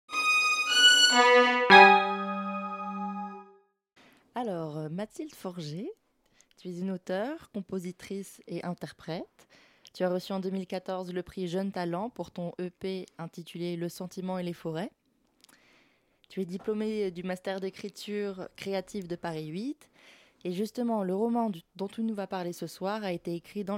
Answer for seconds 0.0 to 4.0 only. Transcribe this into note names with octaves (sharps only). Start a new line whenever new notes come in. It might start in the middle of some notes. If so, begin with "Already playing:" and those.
D#6
F#6
B3
G3 G#5 D#6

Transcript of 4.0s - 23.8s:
Alors, euh, Mathilde Forger, tu es une auteure, compositrice et interprète. Tu as reçu en 2014 le prix Jeune Talent pour ton EP intitulé Le sentiment et les forêts. Tu es diplômée du master d'écriture créative de Paris 8. Et justement, le roman dont tu nous vas parler ce soir a été écrit dans